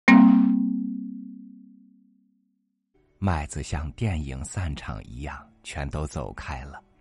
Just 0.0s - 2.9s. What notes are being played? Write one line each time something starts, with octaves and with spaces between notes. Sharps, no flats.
G3 A#3 C4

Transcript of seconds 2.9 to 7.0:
麦子像电影散场一样。全都走开了，